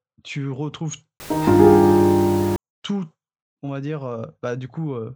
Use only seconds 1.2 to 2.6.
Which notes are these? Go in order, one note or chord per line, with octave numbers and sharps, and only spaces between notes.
D#3 D#4
G2 F4
G#4
G4